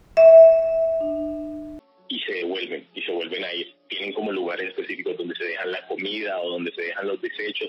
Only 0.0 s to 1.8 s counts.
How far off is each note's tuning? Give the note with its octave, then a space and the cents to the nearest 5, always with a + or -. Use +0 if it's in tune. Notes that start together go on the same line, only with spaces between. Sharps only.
E5 -15
D4 +45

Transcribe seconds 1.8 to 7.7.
y se devuelven, y se vuelven a ir. Tienen como lugares específicos donde se dejan la comida o donde se dejan los desechos